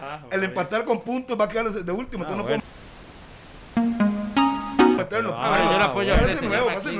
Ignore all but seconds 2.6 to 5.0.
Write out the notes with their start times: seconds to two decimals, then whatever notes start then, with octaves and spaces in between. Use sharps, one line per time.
3.77 A#3
4.00 G#3
4.37 C#4 A#5 D#6
4.79 B3 C#4 D#4 F#4